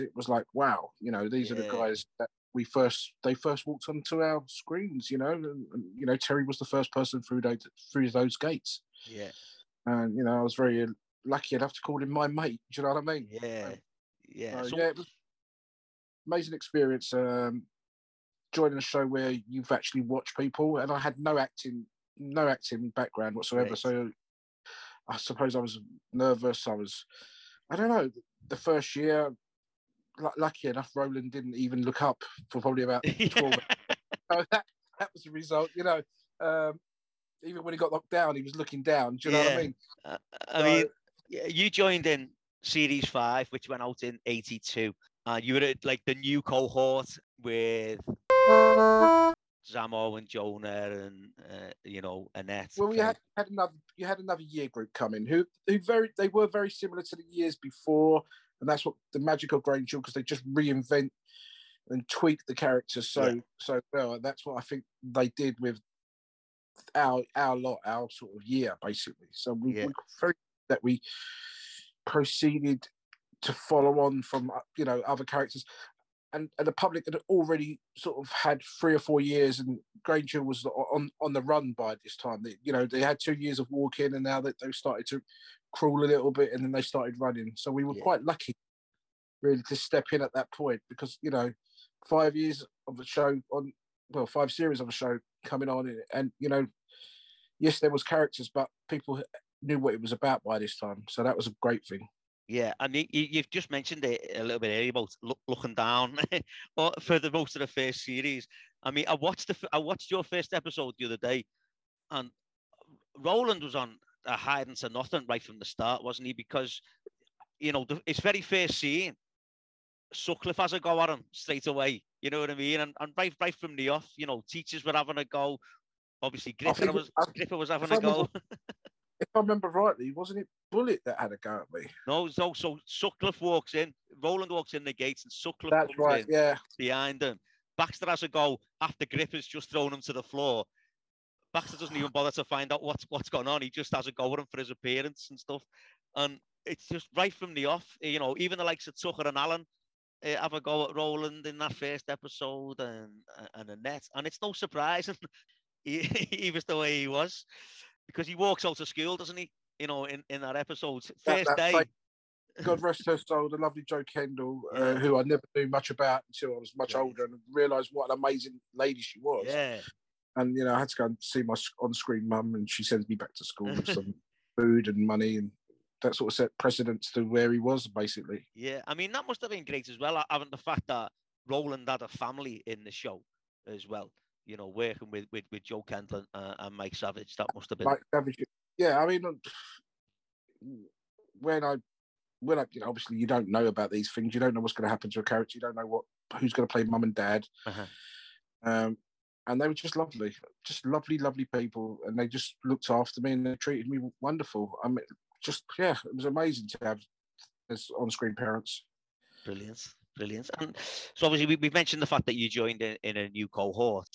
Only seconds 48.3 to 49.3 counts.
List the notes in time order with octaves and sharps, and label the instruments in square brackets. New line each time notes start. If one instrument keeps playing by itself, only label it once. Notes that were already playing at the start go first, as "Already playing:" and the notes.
Already playing: [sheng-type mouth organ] C5
A3
A3
E4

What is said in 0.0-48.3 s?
it was like, wow, you know, these yeah. are the guys that we first they first walked onto our screens. You know, and, and you know, Terry was the first person through those through those gates. Yeah, and you know, I was very lucky enough to call him my mate. Do you know what I mean? Yeah, yeah. So, so, yeah, it was amazing experience. Um, joining a show where you've actually watched people, and I had no acting, no acting background whatsoever. Right. So I suppose I was nervous. I was, I don't know, the first year. L- lucky enough, Roland didn't even look up for probably about twelve. so that that was the result. You know, um, even when he got locked down, he was looking down. Do you know what I mean? Uh, I so, mean, you joined in series five, which went out in '82. Uh, you were at like the new cohort with